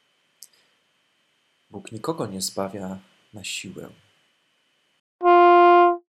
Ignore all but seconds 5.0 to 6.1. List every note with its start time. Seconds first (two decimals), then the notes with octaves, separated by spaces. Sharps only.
5.23 F4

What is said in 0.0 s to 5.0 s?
Bóg nikogo nie zbawia na siłę.